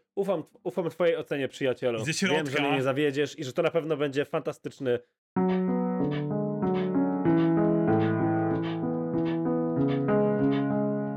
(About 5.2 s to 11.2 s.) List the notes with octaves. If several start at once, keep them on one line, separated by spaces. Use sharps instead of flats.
F#3
B3
D3
G#3
F#3
C#4
E3
G#3
A2
E3
E3
B3
E3
B3
C#3
G#3
C#3
G#3